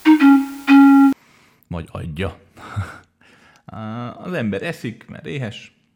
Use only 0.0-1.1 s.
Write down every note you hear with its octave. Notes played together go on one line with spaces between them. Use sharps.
D#4
C#4
C#4